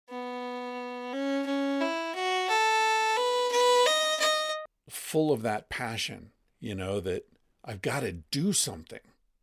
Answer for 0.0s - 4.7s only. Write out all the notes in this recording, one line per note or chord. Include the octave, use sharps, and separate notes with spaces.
B3
C#4
C#4
E4
F#4
A4
B4
B4
D#5
D#5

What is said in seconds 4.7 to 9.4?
full of that passion, you know, that I've got to do something.